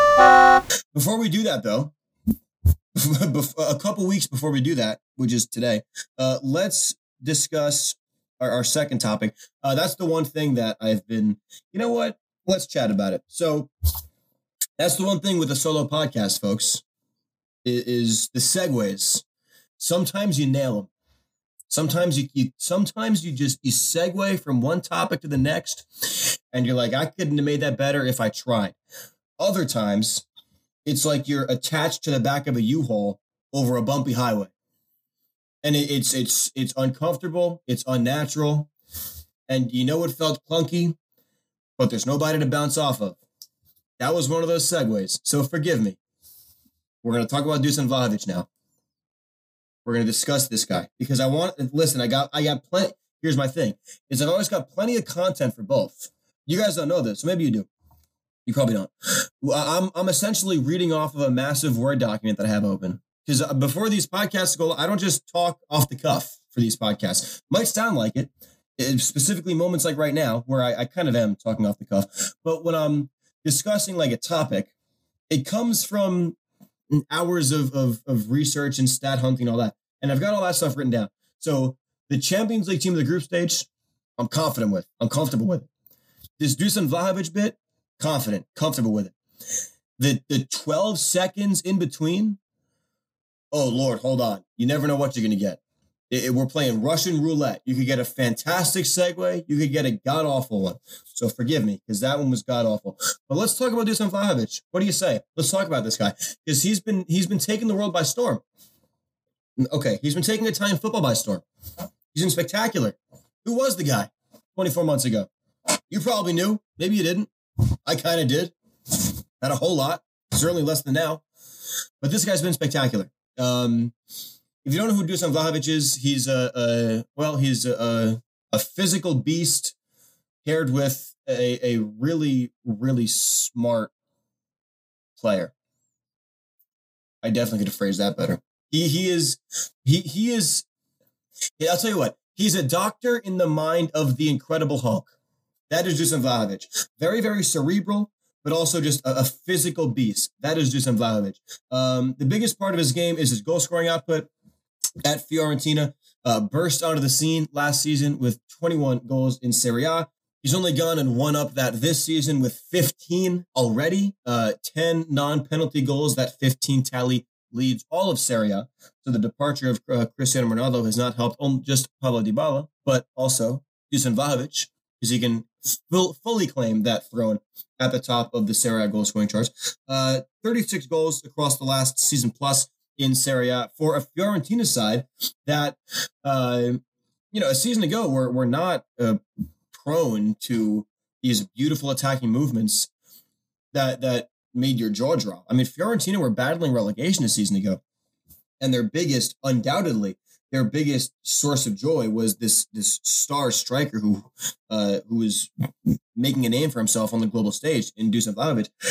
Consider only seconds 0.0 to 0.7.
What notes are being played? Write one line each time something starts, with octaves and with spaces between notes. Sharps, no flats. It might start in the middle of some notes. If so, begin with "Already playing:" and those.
Already playing: D5
C4 F#4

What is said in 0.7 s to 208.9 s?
before we do that, though, a couple weeks before we do that, which is today, uh, let's discuss our, our second topic. Uh, that's the one thing that I've been. You know what? Let's chat about it. So that's the one thing with a solo podcast, folks, is, is the segues. Sometimes you nail them. Sometimes you, you sometimes you just you segue from one topic to the next, and you're like, I couldn't have made that better if I tried. Other times, it's like you're attached to the back of a U-Haul over a bumpy highway, and it, it's it's it's uncomfortable, it's unnatural, and you know it felt clunky, but there's nobody to bounce off of. That was one of those segues, so forgive me. We're going to talk about Dusan Vlahovic now. We're going to discuss this guy because I want listen. I got I got plenty. Here's my thing: is I've always got plenty of content for both. You guys don't know this, so maybe you do. You probably don't. I'm I'm essentially reading off of a massive Word document that I have open because uh, before these podcasts go, I don't just talk off the cuff for these podcasts. Might sound like it, it specifically moments like right now where I, I kind of am talking off the cuff. But when I'm discussing like a topic, it comes from hours of, of, of research and stat hunting, all that. And I've got all that stuff written down. So the Champions League team of the group stage, I'm confident with. I'm comfortable with. This Dusan Vlahovic bit, confident, comfortable with it. The the 12 seconds in between, oh Lord, hold on. You never know what you're gonna get. We're playing Russian roulette. You could get a fantastic segue. You could get a god awful one. So forgive me because that one was god awful. But let's talk about Dusan Vlahovic. What do you say? Let's talk about this guy because he's been he's been taking the world by storm. Okay, he's been taking Italian football by storm. He's been spectacular. Who was the guy 24 months ago? You probably knew. Maybe you didn't. I kind of did. Not a whole lot. Certainly less than now. But this guy's been spectacular. Um, if you don't know who Dusan Vlahovic is, he's a, a well, he's a, a physical beast paired with a, a really, really smart player. I definitely could have phrased that better. He he is he he is. I'll tell you what. He's a doctor in the mind of the Incredible Hulk. That is Dusan Vlahovic. Very very cerebral, but also just a, a physical beast. That is Dusan Vlahovic. Um, the biggest part of his game is his goal scoring output at Fiorentina. Uh, burst onto the scene last season with 21 goals in Serie A. He's only gone and won up that this season with 15 already, uh, 10 non-penalty goals. That 15 tally leads all of Serie A. So the departure of uh, Cristiano Ronaldo has not helped only just Paulo Dybala, but also Dusan Vlahovic, because he can full, fully claim that throne at the top of the Serie A goal scoring charts. Uh, 36 goals across the last season plus in Serie A for a Fiorentina side that, uh, you know, a season ago were, were not uh, prone to these beautiful attacking movements that, that made your jaw drop. I mean, Fiorentina were battling relegation a season ago, and their biggest, undoubtedly, their biggest source of joy was this this star striker who uh, who was making a name for himself on the global stage in Dusan Vlahovic.